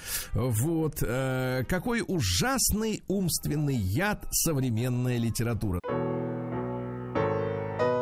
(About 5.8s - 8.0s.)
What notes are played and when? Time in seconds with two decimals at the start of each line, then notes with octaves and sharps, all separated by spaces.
5.84 B4
5.88 E1 E2 B2 A4 C#5
6.52 B1 B2
7.15 G#1 G#2 D#3 A4 C#5
7.79 B2 B4 D#5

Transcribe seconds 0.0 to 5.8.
Вот. э, какой ужасный умственный яд современная литература.